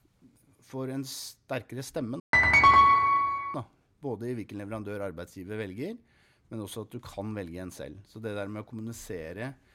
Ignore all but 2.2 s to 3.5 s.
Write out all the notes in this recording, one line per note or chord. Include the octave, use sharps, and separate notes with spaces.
B6
B6
C#7
C#6
C#6